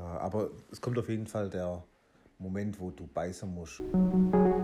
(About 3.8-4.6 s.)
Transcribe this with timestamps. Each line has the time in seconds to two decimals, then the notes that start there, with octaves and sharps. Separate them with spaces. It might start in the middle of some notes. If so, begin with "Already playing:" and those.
Already playing: D#4 F#4
3.94 F#3
4.14 F#3
4.33 F#3 G#4
4.45 F#4